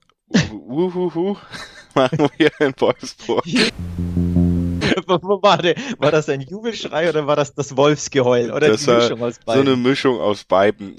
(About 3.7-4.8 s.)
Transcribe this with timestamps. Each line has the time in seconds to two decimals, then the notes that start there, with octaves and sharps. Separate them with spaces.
3.79 F2
3.99 F2
4.17 F2
4.37 F2
4.57 C4